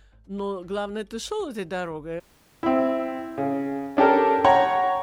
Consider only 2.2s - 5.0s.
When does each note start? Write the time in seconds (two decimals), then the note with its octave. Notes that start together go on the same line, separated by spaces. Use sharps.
2.63 C4 E4
3.38 C#3
3.97 C#4 D4 G4 A4 A#4
4.45 C#5 F#5 G5 A#5 C#6